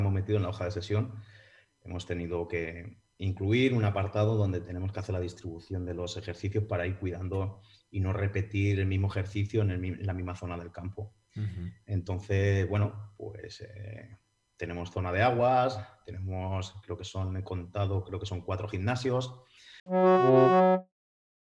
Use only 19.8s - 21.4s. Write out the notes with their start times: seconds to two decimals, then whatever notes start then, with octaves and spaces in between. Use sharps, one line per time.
19.89 F#3
20.03 F#4
20.19 C3
20.33 F#4
20.48 F#3